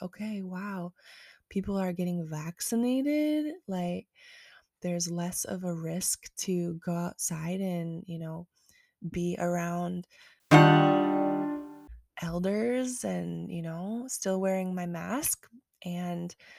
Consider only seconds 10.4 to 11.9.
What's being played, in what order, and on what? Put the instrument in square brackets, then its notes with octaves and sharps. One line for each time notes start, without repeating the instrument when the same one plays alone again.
[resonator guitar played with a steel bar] D#3 G3 F#5 [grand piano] D4 F4 A5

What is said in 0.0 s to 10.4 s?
okay wow people are getting vaccinated, like there's less of a risk to go outside and, you know, be around